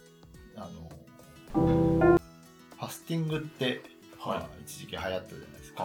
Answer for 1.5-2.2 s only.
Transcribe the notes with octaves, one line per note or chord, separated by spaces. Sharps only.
E2 C3 E3 G3 G4
F4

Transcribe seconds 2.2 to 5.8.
ファスティングって、はい。まあ一時期流行ったじゃないですか。